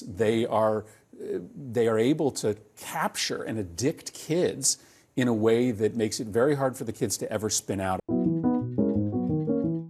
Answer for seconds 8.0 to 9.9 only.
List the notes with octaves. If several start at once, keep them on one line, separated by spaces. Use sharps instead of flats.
F#3 B3 E4
E3
B3 D#4
B2
G#3 C#4 E4 A#4
G#2
F#3 B3 F#4
D#3
A#3 C#4
E3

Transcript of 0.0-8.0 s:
They are, they are able to capture and addict kids in a way that makes it very hard for the kids to ever spin out